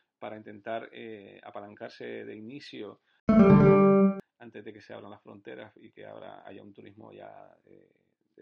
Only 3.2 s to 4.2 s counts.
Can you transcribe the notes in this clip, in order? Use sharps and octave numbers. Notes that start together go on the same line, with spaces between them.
A3
G3
D3
G3